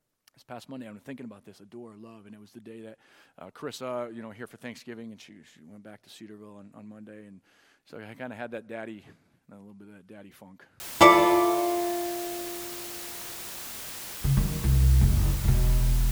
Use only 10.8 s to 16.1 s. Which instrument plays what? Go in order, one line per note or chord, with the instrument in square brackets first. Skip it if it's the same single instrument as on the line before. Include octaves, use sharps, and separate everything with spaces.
[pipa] E4 A4 D5 [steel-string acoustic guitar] F4
[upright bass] C#3
F#2 D#3
C2
F#1 F2
E1 B2